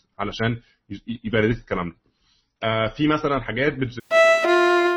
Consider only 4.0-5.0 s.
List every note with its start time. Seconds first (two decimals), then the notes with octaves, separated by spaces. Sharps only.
4.13 E5
4.47 F4